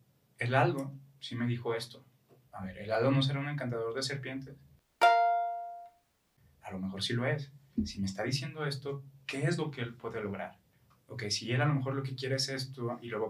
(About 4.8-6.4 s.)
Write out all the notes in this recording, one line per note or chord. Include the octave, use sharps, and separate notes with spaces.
A#4 F5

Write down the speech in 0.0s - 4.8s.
el algo sí me dijo esto, a ver, el hado no será un encantador de serpientes.